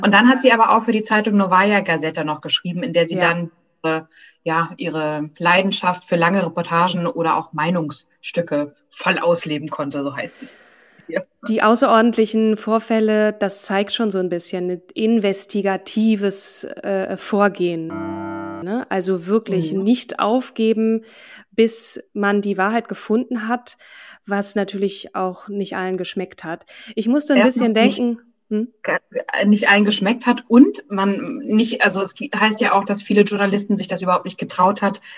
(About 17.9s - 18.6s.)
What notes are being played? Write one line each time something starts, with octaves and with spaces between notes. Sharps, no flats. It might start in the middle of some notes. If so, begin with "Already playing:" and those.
Already playing: G2 E3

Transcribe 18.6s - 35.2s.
Ne? Also wirklich mhm. nicht aufgeben, bis man die Wahrheit gefunden hat, was natürlich auch nicht allen geschmeckt hat. Ich musste ein Erstens bisschen denken hm? nicht eingeschmeckt hat und man nicht, also es heißt ja auch, dass viele Journalisten sich das überhaupt nicht getraut hat,